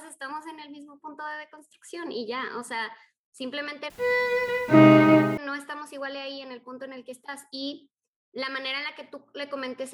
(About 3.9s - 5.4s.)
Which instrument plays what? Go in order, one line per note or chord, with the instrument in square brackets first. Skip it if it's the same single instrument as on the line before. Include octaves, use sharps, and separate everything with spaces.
[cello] B4
[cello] C3 G#3 [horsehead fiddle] D#4